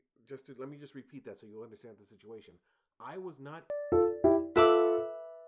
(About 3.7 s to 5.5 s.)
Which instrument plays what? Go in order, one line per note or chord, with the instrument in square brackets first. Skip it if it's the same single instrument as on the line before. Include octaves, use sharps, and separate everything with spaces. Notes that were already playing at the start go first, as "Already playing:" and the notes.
Already playing: [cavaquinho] D5
[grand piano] F4 A4
E4 G4
[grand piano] F4 A4 [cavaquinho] B4 E5 B5 D6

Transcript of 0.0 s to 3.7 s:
just to, let me just repeat that so you'll understand the situation. I was not